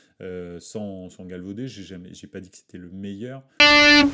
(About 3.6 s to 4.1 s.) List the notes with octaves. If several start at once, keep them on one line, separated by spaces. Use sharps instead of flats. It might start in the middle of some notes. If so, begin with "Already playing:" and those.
Already playing: D4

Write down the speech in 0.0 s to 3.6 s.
sans, sans galvauder. J'ai jamais, j'ai pas dit que c'était le meilleur.